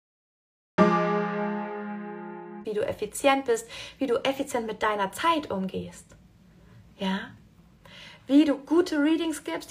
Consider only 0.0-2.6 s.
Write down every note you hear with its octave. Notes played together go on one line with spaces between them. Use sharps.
F3 G#3 D6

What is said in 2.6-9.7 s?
wie du effizient bist, wie du effizient mit deiner Zeit umgehst. Ja? Wie du gute Readings gibst,